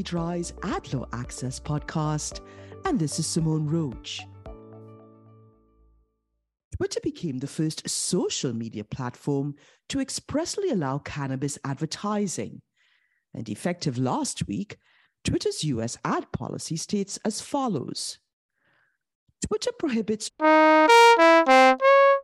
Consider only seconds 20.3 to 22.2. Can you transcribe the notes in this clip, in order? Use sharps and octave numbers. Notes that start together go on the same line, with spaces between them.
D#4
A#4
E4
C4
C#5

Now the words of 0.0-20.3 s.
Drye's Ad Law Access podcast, and this is Simone Roach. Twitter became the first social media platform to expressly allow cannabis advertising. And effective last week, Twitter's US ad policy states as follows Twitter prohibits